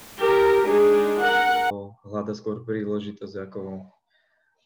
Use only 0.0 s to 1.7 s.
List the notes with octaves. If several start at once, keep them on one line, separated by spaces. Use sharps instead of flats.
G4 A#4
G#3 D4 D#4 G#4
A#4 F#5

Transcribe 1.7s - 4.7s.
hľada skôr príležitosť ako,